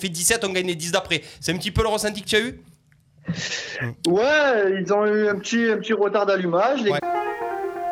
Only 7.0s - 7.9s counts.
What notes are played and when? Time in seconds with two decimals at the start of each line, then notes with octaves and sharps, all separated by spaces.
7.02 F4
7.14 G#4
7.27 A#4
7.41 F4
7.51 G4
7.64 F4
7.76 F4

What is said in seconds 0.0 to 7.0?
fait 17, on gagne les 10 d'après, c'est un petit peu le ressenti que tu as eu? Ouais, ils ont eu un petit, un petit retard d'allumage, les Ouais.